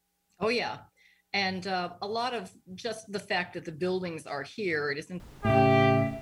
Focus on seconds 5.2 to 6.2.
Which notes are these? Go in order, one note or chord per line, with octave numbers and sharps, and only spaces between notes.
A2 C#3 G4 E5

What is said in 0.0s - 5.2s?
Oh yeah, and uh, a lot of just the fact that the buildings are here, it isn't